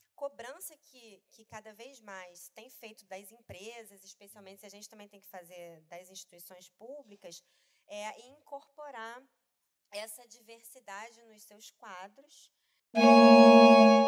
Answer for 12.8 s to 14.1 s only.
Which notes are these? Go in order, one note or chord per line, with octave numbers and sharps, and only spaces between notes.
A3 A#3 C#5 G#5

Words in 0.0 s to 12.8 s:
cobrança que, que cada vez mais tem feito das empresas, especialmente se a gente também tem que fazer das instituições públicas, é incorporar essa diversidade nos seus quadros.